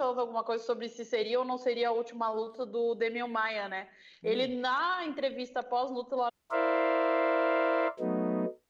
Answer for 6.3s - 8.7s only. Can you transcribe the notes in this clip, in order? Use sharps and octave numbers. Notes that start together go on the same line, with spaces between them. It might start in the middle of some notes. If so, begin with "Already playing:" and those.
E4 A#4 C5 D5 E5 F5
F#3 A3 B3 D#4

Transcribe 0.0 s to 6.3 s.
falando alguma coisa sobre se seria ou não seria a última luta do Demian Maia, né? Hum. Ele, na entrevista pós-luta lá